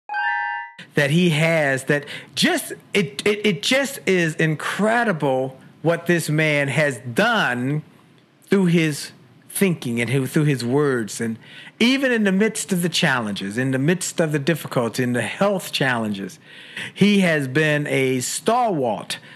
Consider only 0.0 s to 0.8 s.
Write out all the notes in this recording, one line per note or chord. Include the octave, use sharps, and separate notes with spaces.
G#5 A#5 G6 A6 B6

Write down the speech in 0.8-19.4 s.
that he has that just it, it it just is incredible what this man has done through his thinking and through his words. And even in the midst of the challenges in the midst of the difficulty in the health challenges he has been a stalwart